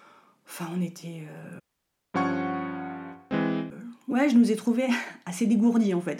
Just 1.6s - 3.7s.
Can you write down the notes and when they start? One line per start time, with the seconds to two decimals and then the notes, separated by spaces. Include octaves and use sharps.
2.14 G2 F3 C#4 F#5 C#6 G#6
3.31 E3 G#3 C4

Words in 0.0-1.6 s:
Enfin, on était.